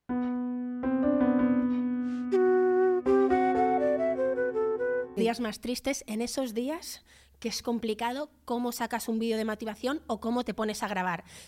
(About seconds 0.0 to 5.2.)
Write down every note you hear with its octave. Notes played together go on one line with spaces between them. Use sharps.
B3
C4
D4
B3
B3
G4
F#4
C4 G4
F#4 F#5
A4 F#5
D5
E5
C5
B4
A4
B4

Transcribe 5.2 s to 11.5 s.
días más tristes. En esos días que es complicado, ¿cómo sacas un vídeo de motivación o cómo te pones a grabar?